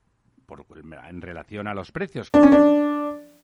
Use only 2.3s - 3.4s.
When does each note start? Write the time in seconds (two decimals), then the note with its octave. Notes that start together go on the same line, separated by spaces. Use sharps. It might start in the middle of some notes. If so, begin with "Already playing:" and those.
2.34 D4
2.43 C#4
2.52 D4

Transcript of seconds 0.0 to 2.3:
por- en relación a los precios.